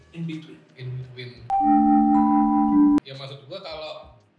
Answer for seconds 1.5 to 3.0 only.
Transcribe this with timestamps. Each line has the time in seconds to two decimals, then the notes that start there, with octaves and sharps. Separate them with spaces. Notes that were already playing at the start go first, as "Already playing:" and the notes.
Already playing: G5
1.60 A3 D4
2.15 B5
2.68 G3 D4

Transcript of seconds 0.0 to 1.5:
in between. In between.